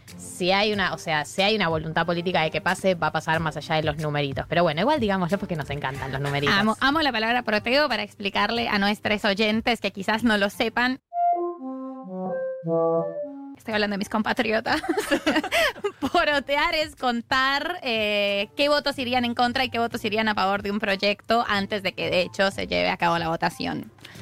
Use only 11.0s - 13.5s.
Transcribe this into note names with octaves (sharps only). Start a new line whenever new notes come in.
F5
F4
C4
F#3
C5
E3
D5
C#4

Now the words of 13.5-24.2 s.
Estoy hablando de mis compatriotas. Porotear es contar eh, qué votos irían en contra y qué votos irían a favor de un proyecto antes de que de hecho se lleve a cabo la votación.